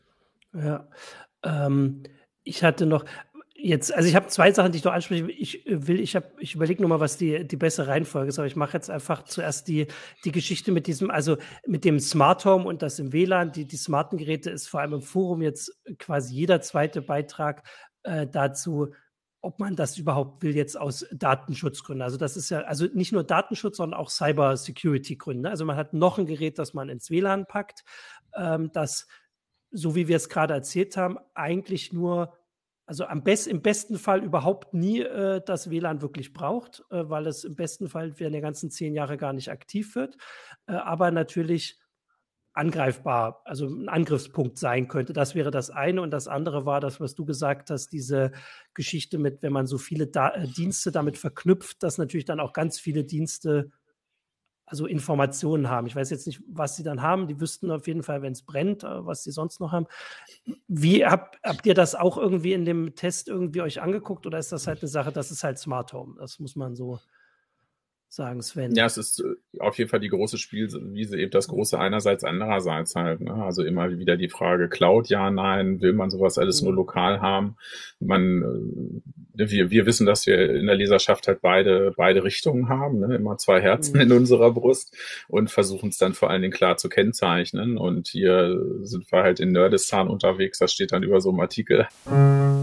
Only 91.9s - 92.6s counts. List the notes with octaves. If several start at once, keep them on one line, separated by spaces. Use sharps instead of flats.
C#3